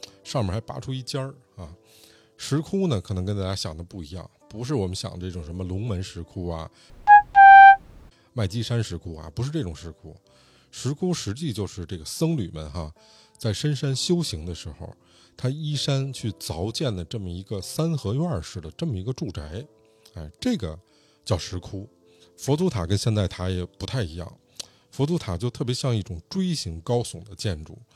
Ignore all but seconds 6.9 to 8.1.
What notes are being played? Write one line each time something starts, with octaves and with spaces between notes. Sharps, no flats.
G#5
G5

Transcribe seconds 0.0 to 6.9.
上面还拔出一尖儿啊。石窟呢，可能跟大家想的不一样，不是我们想这种什么龙门石窟啊、